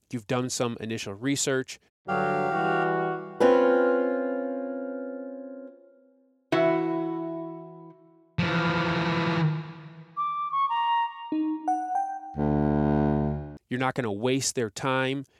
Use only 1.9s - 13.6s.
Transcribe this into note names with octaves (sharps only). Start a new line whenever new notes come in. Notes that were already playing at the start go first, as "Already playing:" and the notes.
G2 D3 F#3 G4 F5
E3 G3 F#4
C4 C#4 F4 B4
E3 E4 F#4
E3 F3
D6
C#6
A#5
D#4
F#5
G5
D2